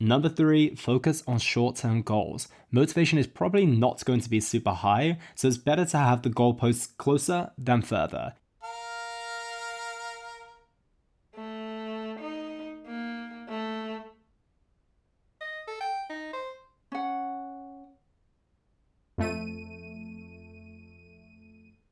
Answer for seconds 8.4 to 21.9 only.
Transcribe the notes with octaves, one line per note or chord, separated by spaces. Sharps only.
A#4 F5
A3
D#4
A#3
A3
D#5
A4
G5
D#4
C5
C#4 F#5
F2 A3 D#7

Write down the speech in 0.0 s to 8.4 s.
Number three, focus on short term goals. Motivation is probably not going to be super high, so it's better to have the goalposts closer than further.